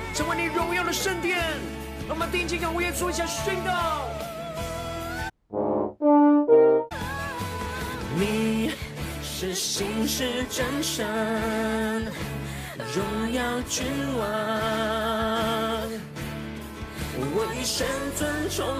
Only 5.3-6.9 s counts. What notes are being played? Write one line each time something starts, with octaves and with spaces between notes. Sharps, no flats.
D2 G#2
D4
C3 D#4 G4 A#4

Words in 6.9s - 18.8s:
：“你是信实真神，荣耀君王。”我一生尊重